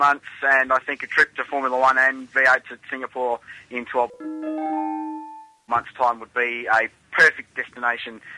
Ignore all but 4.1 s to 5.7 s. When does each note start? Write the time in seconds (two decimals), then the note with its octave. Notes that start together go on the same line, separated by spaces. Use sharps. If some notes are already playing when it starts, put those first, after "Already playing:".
Already playing: B4
4.20 D#4
4.42 D#4 D#5
4.58 G5
4.66 D#4
4.73 A5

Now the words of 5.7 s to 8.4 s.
months' time would be a perfect destination